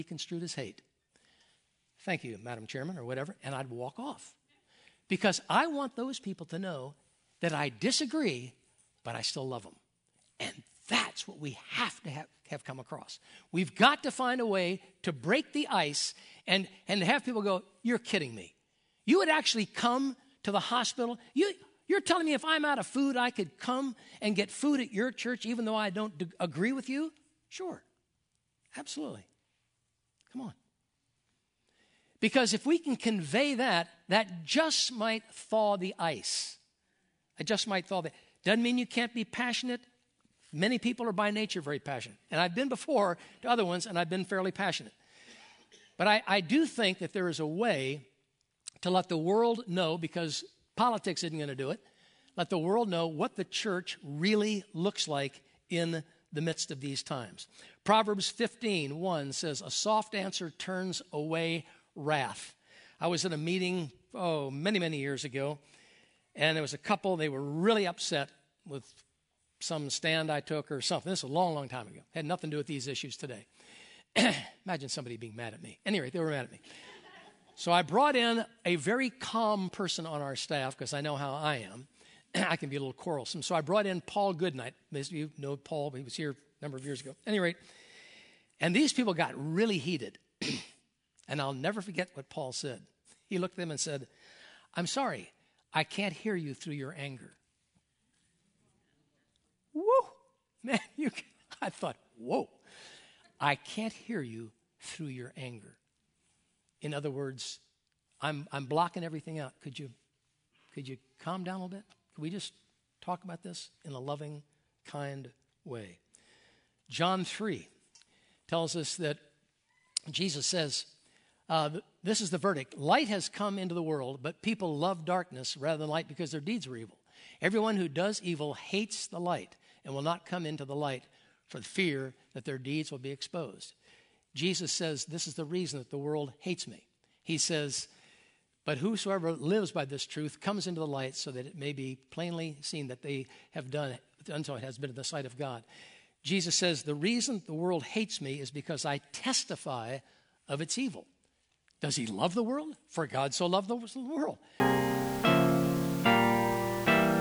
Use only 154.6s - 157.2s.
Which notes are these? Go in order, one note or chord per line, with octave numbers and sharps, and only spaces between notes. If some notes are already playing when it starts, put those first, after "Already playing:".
Already playing: C3 G3 A#3 G#4
C#3 F3 A#3 E5
A#2 G3 A#3 F5
E3 G3 A#3 E5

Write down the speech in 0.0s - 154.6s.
construed as hate. Thank you, Madam Chairman, or whatever. And I'd walk off. Because I want those people to know that I disagree, but I still love them. And that's what we have to have, have come across. We've got to find a way to break the ice and, and have people go, You're kidding me. You would actually come to the hospital. You, you're telling me if I'm out of food, I could come and get food at your church even though I don't d- agree with you? Sure. Absolutely. Come on. Because if we can convey that, that just might thaw the ice. It just might thaw the Doesn't mean you can't be passionate. Many people are by nature very passionate. And I've been before to other ones, and I've been fairly passionate. But I, I do think that there is a way to let the world know, because politics isn't going to do it, let the world know what the church really looks like in the midst of these times. Proverbs 15, 1 says, A soft answer turns away wrath. I was in a meeting, oh, many, many years ago, and there was a couple, they were really upset with some stand I took or something. This was a long, long time ago. Had nothing to do with these issues today. Imagine somebody being mad at me. Anyway, they were mad at me. So I brought in a very calm person on our staff because I know how I am. I can be a little quarrelsome. So I brought in Paul Goodnight. Most of you know Paul, he was here a number of years ago. At any rate, and these people got really heated. and I'll never forget what Paul said. He looked at them and said, I'm sorry, I can't hear you through your anger. Whoa, man, you, I thought, whoa, I can't hear you through your anger. In other words, I'm, I'm blocking everything out. Could you, could you calm down a little bit? Could we just talk about this in a loving, kind way? John 3 tells us that Jesus says, uh, This is the verdict. Light has come into the world, but people love darkness rather than light because their deeds were evil. Everyone who does evil hates the light and will not come into the light for fear that their deeds will be exposed. Jesus says, This is the reason that the world hates me. He says, But whosoever lives by this truth comes into the light so that it may be plainly seen that they have done, done so it has been in the sight of God. Jesus says, The reason the world hates me is because I testify of its evil. Does he love the world? For God so loved the world.